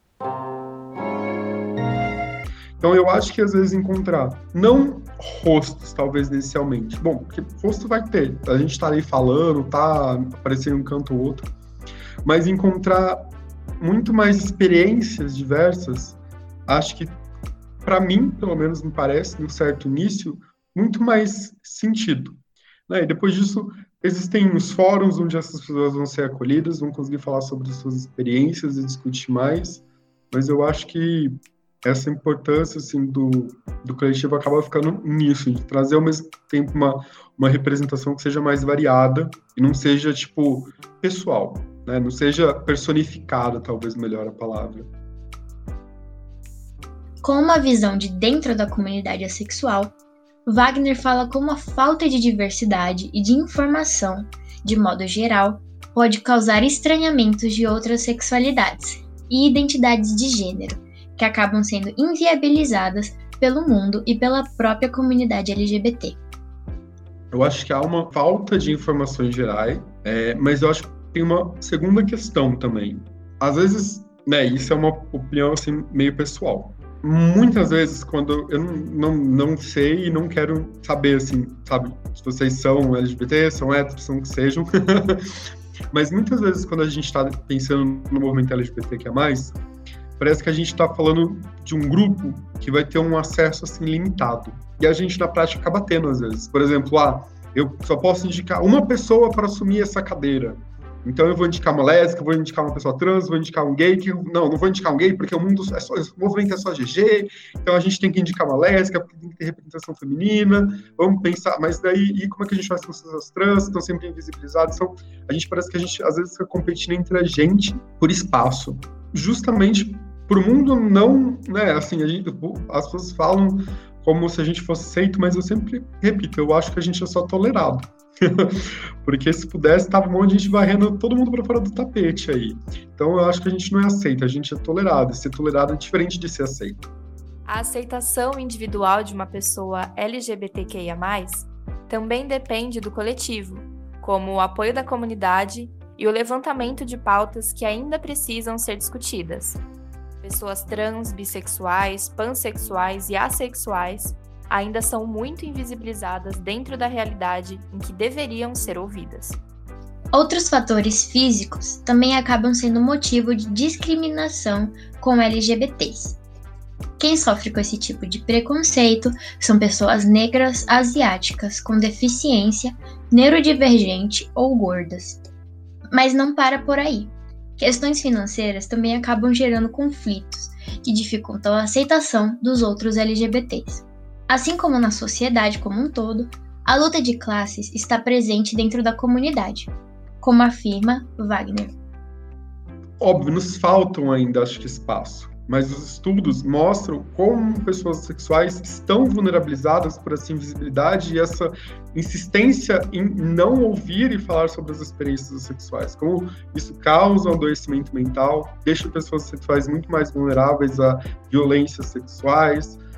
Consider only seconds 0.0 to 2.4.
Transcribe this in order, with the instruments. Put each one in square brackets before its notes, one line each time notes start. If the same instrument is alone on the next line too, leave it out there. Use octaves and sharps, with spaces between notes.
[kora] C3 A#3 C4
[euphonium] G#2 [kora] F#3 C#4 E4 [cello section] F4 C#5
[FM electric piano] B1 A#6 [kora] A#4 C#5 [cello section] F5